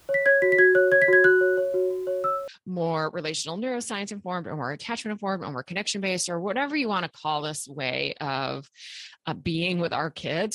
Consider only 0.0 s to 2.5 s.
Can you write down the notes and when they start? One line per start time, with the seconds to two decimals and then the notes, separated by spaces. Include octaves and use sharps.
0.09 C#5
0.14 B6
0.26 C#5 G#6
0.42 F#4 B6
0.52 B6
0.58 F#4 G#6
0.75 C#5 F#6
0.92 C#5 G#6
1.02 B6
1.08 F#4 G#6
1.24 F#4 F#6
1.41 C#5
1.57 C#5
1.74 F#4
1.90 F#4
2.07 C#5
2.24 C#5 E6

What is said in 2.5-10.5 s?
more relational neuroscience informed or more attachment informed or more connection based or whatever you want to call this way of uh, being with our kids.